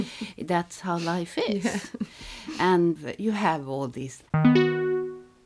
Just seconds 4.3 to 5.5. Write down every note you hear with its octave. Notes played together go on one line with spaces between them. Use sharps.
D#3
B3
F#4